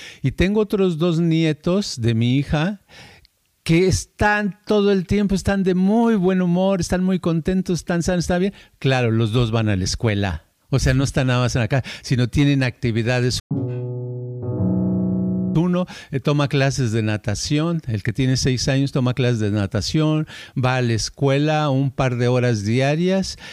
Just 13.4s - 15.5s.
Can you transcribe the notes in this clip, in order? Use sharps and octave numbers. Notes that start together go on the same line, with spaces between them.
C#3
B2
B2
G#2
F#2
G#2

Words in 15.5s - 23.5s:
Uno eh, toma clases de natación, el que tiene seis años toma clases de natación, va a la escuela un par de horas diarias,